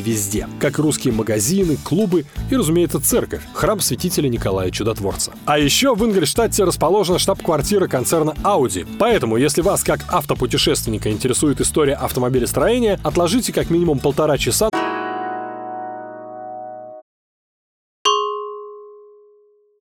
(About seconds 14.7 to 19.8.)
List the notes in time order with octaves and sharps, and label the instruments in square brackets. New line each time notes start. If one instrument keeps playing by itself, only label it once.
[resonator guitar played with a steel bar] A#2 G#3 E4 [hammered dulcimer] D#4 F#4
[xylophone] G#4 C6 C#6